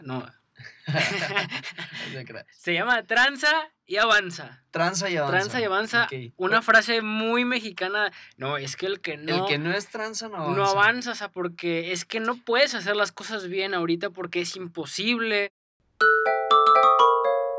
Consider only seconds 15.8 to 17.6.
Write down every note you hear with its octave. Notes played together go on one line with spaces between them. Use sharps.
A4 E6 F#6
C5 E5 G5
A4 D6 E6
D6 E6
C5 E5 G5
C#6 D#6
A#4 B5 C#6
C#5 F5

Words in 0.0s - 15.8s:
No. Se llama Tranza y Avanza. Tranza y avanza. Tranza y Avanza. Una frase muy mexicana. No, es que el que no. El que no es tranza no avanza. no avanza, o sea, porque es que no puedes hacer las cosas bien ahorita porque es imposible.